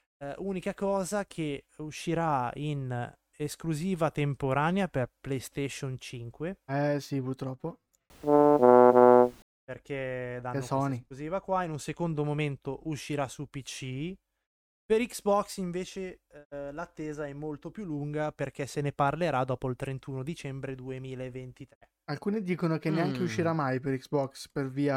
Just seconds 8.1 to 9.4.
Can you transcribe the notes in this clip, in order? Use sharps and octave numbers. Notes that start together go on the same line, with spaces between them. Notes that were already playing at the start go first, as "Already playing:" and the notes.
D3
B2
B2